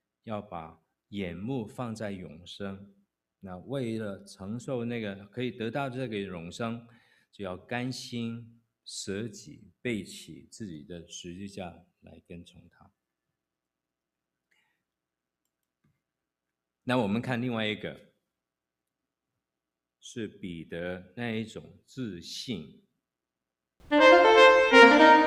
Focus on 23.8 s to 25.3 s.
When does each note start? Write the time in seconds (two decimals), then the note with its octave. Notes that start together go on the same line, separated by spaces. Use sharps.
23.92 D4
24.00 D#4 C5
24.12 F4
24.24 A4
24.37 C5
24.72 C4 A#4
24.82 A#3
24.91 D4
24.99 D#4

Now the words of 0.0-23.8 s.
要把眼目放在永生。那为了承受那个可以得到这个永生，就要甘心舍己，背起自己的十字架来跟从他。那我们看另外一个，是彼得那一种自信。